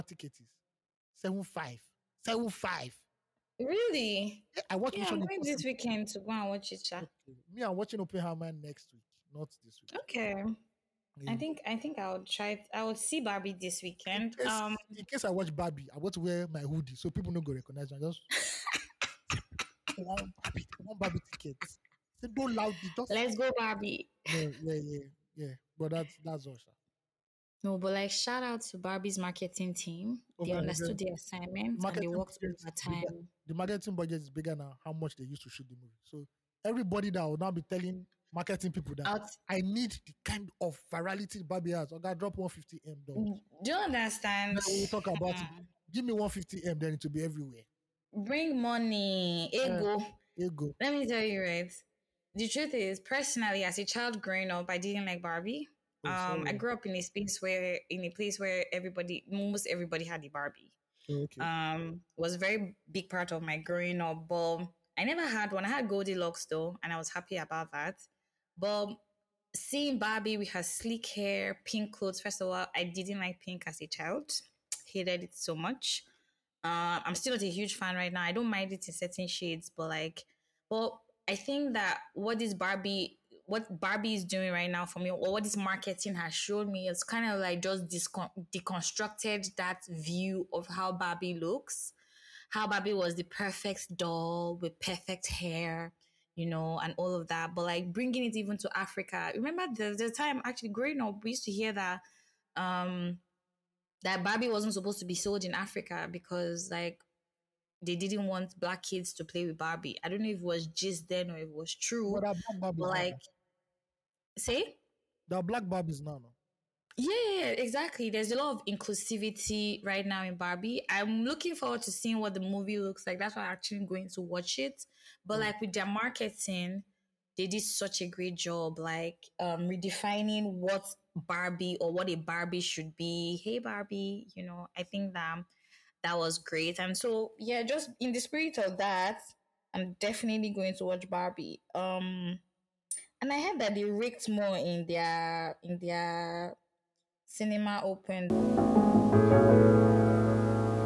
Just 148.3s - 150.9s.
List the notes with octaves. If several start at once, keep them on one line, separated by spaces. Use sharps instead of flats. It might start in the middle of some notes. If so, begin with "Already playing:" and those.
Already playing: A1 A2 F#4
B3
A1
G#3
A1
A2 G#4
B1 C#5
A2 B4